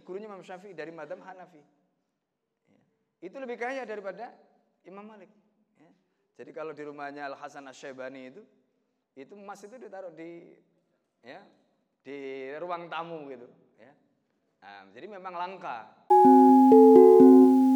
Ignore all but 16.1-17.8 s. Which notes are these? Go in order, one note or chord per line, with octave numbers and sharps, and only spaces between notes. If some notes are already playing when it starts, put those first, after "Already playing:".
Already playing: F#4 G#5
C4
C4
A4
F#4
C4
C4